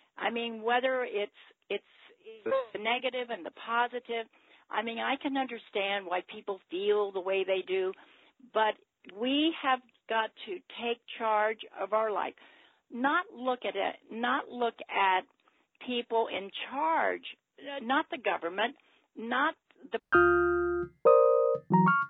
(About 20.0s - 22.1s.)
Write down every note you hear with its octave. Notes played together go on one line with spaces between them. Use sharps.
C#2 F4 D#6 F6 G6
A#4 C5 D5 D#6
E3 F#3 A#5
C#6 F6